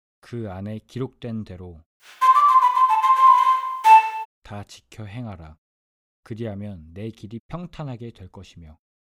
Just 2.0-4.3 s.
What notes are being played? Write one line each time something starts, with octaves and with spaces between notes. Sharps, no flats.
C6
D6
C6
B5
C6
A5
C6
C6
B5
C6
A5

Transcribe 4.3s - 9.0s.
다 지켜 행하라. 그리하면 내 길이 평탄하게 될 것이며